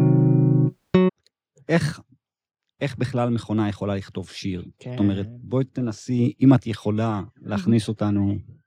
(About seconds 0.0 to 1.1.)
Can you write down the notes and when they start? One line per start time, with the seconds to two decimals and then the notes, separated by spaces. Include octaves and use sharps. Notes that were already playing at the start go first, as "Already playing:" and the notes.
Already playing: C3 D#3 F#3
0.95 F#3